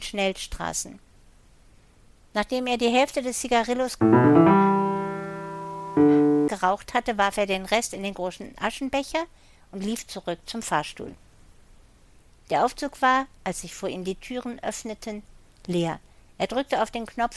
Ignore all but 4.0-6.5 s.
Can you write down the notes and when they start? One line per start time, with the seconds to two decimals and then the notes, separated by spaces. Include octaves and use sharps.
4.01 A2
4.13 B2
4.24 D3
4.35 E3
4.46 G3
5.97 D3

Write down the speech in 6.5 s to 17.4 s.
geraucht hatte, warf er den Rest in den großen Aschenbecher und lief zurück zum Fahrstuhl. Der Aufzug war, als sich vor ihm die Türen öffneten, leer. Er drückte auf den Knopf